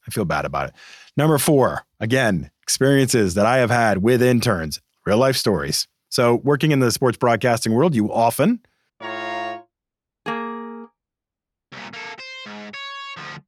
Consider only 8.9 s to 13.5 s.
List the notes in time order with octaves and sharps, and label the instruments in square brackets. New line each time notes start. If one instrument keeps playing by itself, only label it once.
[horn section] A2 F4 C#5 F5 A#5
[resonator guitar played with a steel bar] A#3 G#4
[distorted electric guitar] C2 A#2
A#3 A4
C5
G#2
C#5
D2 F3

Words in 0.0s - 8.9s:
I feel bad about it. Number four, again, experiences that I have had with interns, real life stories. So, working in the sports broadcasting world, you often